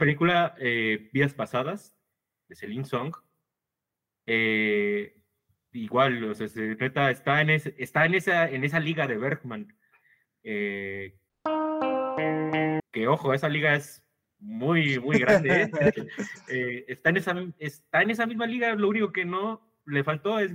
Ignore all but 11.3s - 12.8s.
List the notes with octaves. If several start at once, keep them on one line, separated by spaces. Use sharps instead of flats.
D#4
C4
D#3
D#3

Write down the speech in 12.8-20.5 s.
que ojo, esa liga es muy, muy grande. está, en esa, está en esa misma liga, lo único que no le faltó es